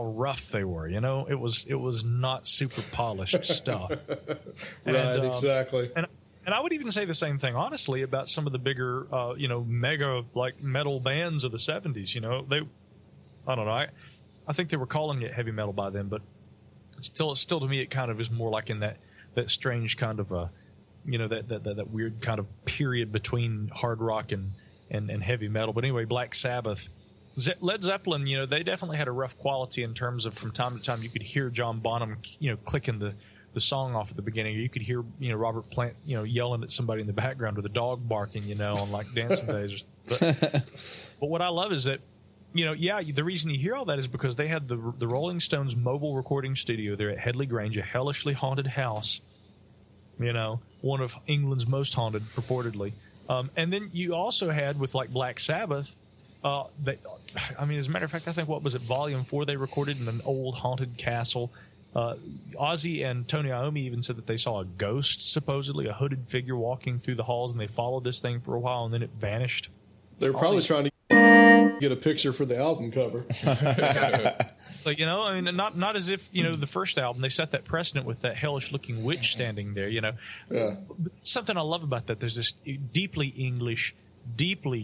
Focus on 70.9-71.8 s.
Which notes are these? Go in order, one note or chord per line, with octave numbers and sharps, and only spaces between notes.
G#3 A#3 D4 B4 A#6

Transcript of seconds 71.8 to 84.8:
get a picture for the album cover. Like you know, I mean, not not as if you know the first album they set that precedent with that hellish looking witch standing there. You know, Yeah. something I love about that. There's this deeply English, deeply